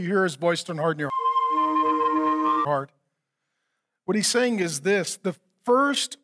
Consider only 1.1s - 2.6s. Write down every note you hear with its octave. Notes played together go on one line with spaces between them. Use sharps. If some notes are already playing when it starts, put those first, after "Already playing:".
Already playing: C6
A#4
D#4
A#4
D#4
A#4 D6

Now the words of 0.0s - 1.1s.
hear his voice, don't harden your